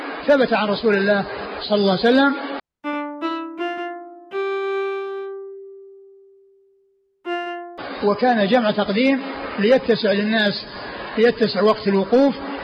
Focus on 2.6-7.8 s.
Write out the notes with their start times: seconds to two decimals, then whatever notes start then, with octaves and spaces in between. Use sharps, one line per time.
2.84 D4
3.22 E4
3.58 F4
4.32 G4
7.26 F4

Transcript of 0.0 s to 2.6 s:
ثبت عن رسول الله صلى الله عليه وسلم